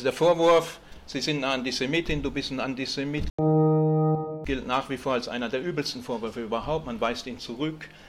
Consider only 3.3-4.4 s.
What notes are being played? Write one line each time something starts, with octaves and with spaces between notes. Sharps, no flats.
D#3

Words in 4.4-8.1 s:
gilt nach wie vor als einer der übelsten Vorwürfe überhaupt. Man weist ihn zurück.